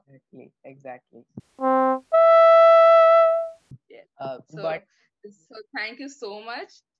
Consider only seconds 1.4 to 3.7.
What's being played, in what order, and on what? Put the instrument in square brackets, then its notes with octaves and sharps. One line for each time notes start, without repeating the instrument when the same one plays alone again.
[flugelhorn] C4
E5